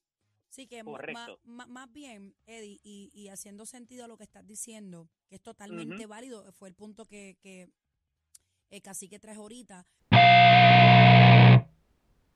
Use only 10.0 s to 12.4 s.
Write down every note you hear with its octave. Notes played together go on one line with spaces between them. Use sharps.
B1 F5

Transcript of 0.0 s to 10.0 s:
Sí, que Correcto. ma- más bien, Eddie, y, y haciendo sentido a lo que estás diciendo, que es totalmente válido, fue el punto que, que eh, Cacique trajo ahorita,